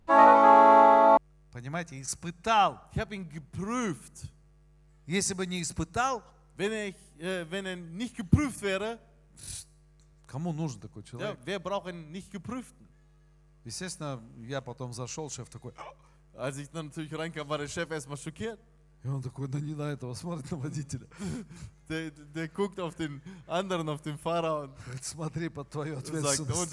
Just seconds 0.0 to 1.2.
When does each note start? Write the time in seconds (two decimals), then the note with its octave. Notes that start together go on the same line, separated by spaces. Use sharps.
0.08 A3 C#4 E4 C#5
0.18 D#5
0.26 B4
0.34 A4
0.43 G#4